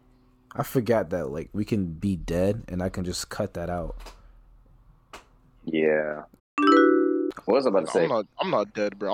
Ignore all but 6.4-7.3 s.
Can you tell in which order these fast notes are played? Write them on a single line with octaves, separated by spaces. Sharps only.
D4 G4 E4 B4 F#4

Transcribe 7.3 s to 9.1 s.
What was I about to say? I'm not I'm not dead, bro.